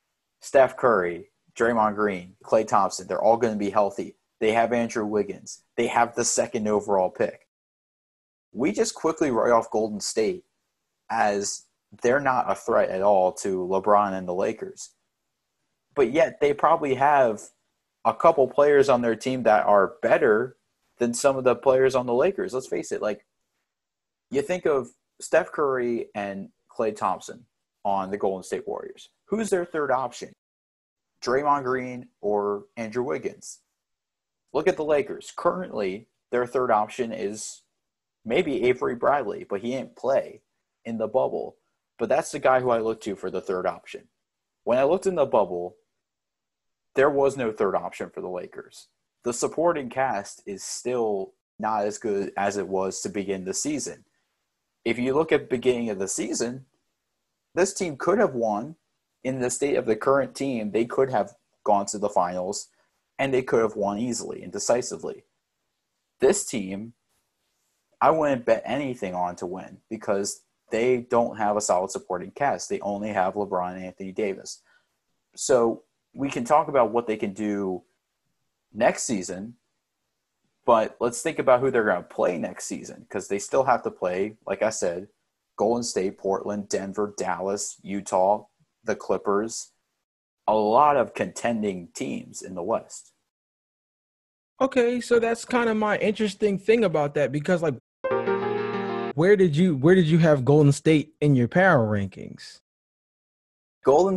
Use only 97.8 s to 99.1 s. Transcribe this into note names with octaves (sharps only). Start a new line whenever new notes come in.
C5
A#2 G4 A#4
G3 G4 A#4
A#2 G#4
A#3
G3
F4